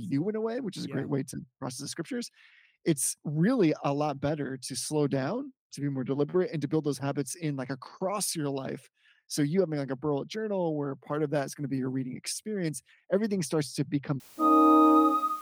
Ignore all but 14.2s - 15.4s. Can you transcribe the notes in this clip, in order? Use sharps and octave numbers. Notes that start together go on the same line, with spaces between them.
A#3 C#4 D#4 D#6